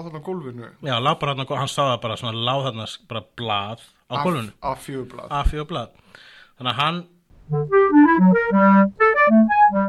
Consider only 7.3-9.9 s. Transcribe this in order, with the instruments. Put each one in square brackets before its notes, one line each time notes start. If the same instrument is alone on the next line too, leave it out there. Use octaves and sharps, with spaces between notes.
[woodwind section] D3
G4
D4
E4
F#3
A#4
G3
A4
D5
A3
G#5
G3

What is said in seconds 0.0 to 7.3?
þarna gólfinu Já, lá bara hann, hann sá það bara svona láð þarna bara blað á gólfinu, af fjögublað A4 blað þannig að hann